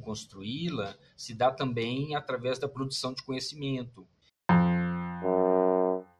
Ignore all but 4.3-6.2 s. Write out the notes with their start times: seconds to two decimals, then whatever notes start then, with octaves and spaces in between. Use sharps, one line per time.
4.49 F2
5.24 F#2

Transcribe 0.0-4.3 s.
construí-la se dá também através da produção de conhecimento.